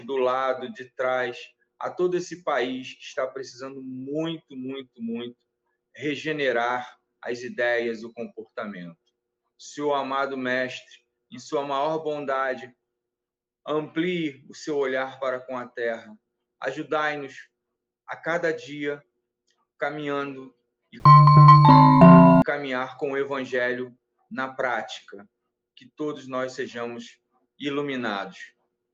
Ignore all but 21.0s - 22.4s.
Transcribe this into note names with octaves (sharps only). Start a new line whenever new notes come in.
D3 C6
C6
D3
C6
A5
C4 B5
F3 E5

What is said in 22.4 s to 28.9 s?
caminhar com o Evangelho na prática. Que todos nós sejamos iluminados.